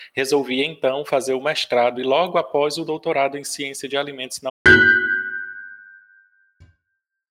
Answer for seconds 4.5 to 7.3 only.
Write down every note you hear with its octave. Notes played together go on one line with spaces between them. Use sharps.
F#6 G6 B6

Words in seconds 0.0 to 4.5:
Resolvi então fazer o mestrado e logo após o doutorado em ciência de alimentos na